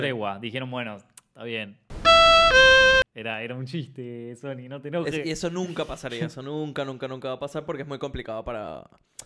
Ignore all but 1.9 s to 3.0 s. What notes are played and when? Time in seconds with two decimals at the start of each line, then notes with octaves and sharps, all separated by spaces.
2.05 E5
2.53 C5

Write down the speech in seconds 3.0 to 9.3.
Era, era un chiste, Sony, no te enojes. Es- y eso nunca pasaría. Eso nunca, nunca, nunca va a pasar porque es muy complicado para...